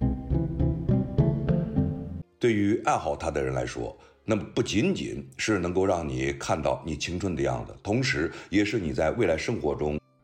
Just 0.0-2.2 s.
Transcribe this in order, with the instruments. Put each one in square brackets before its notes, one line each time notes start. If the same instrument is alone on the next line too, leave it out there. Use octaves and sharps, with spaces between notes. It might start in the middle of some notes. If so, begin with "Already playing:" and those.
[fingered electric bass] C2 B2 G#3 C4
C#2 C3 E3
D2 C3 E3
B2 G3 C4
D2 C#3 E3 A3
D2 D3 F3 A3
F2 D3 G3 C4